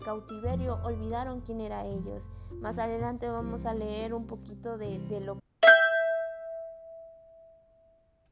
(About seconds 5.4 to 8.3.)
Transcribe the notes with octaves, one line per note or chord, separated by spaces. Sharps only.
E5 G6